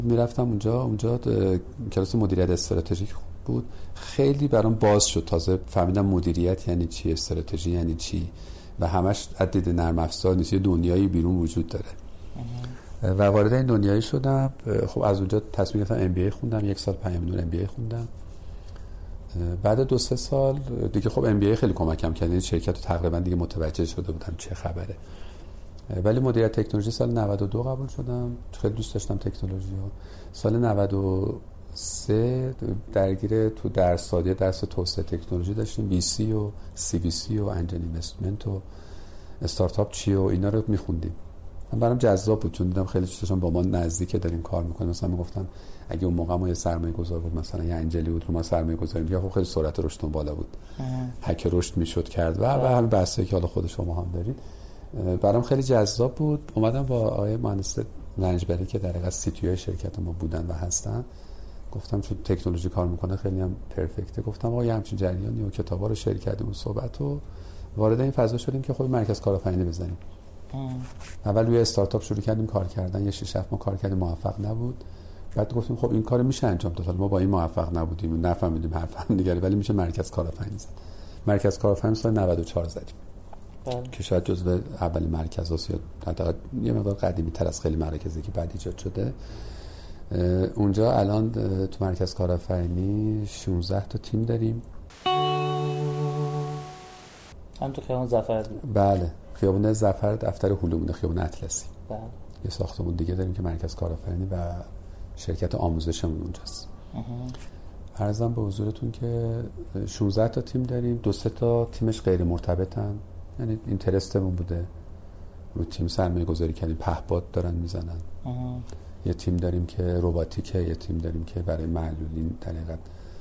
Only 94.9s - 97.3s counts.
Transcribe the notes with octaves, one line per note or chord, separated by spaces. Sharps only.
D3 F#4